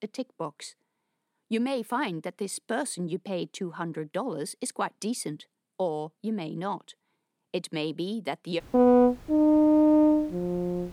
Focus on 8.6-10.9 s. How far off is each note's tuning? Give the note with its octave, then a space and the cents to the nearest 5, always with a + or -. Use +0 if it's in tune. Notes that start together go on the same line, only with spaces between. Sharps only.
B3 +0
D#4 -35
F3 +25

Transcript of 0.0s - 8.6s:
a tick box. You may find that this person you paid $200 is quite decent, or you may not. It may be that the